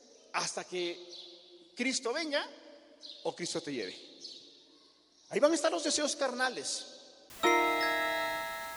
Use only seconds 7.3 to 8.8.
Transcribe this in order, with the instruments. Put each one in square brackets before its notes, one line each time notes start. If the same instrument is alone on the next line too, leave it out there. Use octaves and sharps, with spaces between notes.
[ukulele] D#4 F4 A#4 [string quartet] E5 G#5 A#5 [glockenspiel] E6 C7
[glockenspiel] G#6 A#6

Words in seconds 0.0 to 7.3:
hasta que Cristo venga o Cristo te lleve. Ahí van a estar los deseos carnales.